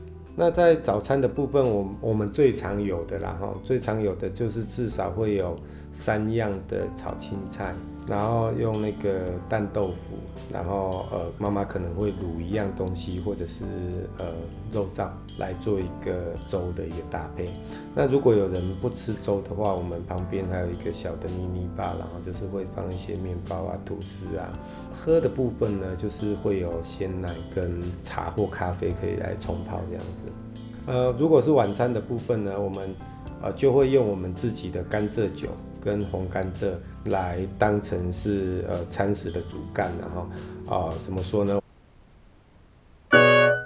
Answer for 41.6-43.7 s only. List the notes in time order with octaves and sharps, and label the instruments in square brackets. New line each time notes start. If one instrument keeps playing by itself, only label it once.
[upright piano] B2 G#4 F#6 [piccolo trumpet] C#5 [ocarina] D5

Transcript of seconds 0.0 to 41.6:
那在早餐的部分，我我们最常有的啦哈，最常有的就是至少会有三样的炒青菜。然后用那个蛋豆腐，然后呃，妈妈可能会卤一样东西，或者是呃肉燥来做一个粥的一个搭配。那如果有人不吃粥的话，我们旁边还有一个小的咪咪吧，然后就是会放一些面包啊、吐司啊。喝的部分呢，就是会有鲜奶跟茶或咖啡可以来冲泡这样子。呃，如果是晚餐的部分呢，我们呃就会用我们自己的甘蔗酒。跟红甘蔗来当成是呃餐食的主干，然后啊怎么说呢？